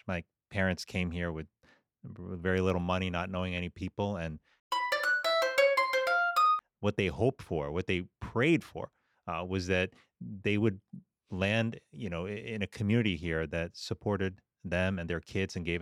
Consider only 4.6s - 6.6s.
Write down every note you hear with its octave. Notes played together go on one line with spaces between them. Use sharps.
B5
D5
F#6
E5
C5
C#5
C6
C5
F5
D#6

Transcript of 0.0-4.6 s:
My parents came here with with very little money, not knowing any people, and